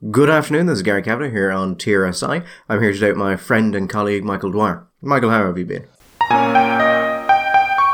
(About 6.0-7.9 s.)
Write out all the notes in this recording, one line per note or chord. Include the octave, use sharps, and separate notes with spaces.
A#5
A#2 A#3 C#4 G#5
G5
D#5
G5
G5
C#6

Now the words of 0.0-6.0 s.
Good afternoon, this is Gary Kavanagh here on TRSI. I'm here today with my friend and colleague Michael Dwyer. Michael, how have you been?